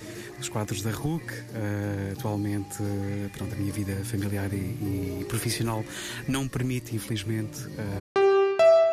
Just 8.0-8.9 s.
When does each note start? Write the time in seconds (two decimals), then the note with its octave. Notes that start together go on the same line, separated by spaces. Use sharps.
8.16 G4
8.59 E5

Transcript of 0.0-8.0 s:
dos quadros da RUC. eh, atualmente, pronto, a minha vida familiar e, e profissional não permite, infelizmente,